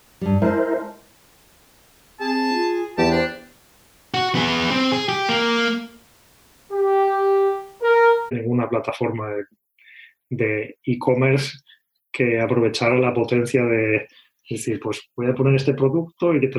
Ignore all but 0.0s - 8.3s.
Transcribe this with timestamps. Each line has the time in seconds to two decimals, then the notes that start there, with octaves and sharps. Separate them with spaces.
0.21 G2 G3
0.42 G#3 E4 A#4 C5 A5
2.20 C4 G#4 A5
2.54 F4
2.98 E2 G4 B4 A5
3.11 D4 C5
4.14 F#4
4.35 B3 G#4
4.71 C4
4.92 G#4
5.09 G4
5.29 A#3
6.72 G4
7.82 A#4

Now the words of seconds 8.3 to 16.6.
ninguna plataforma de e-commerce que aprovechara la potencia de decir, pues voy a poner este producto y que te